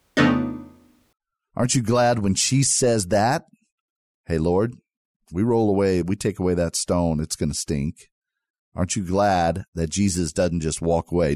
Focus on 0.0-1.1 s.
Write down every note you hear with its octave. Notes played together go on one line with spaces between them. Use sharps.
F2 C#3 A3 B3 D4 D#4